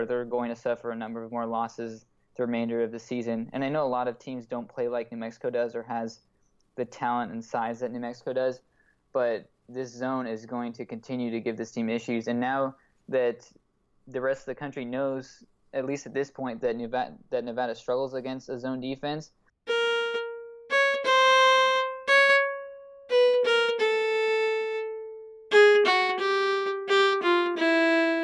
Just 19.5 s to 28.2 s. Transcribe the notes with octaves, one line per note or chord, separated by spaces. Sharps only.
A#4
C#5
C5
C#5
B4
A#4
A4
G#4
F#4
G4
G4
F4
E4